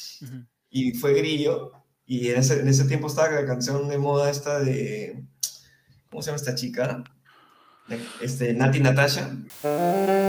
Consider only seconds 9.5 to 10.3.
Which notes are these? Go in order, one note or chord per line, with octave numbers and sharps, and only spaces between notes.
D3
F3
G3
G3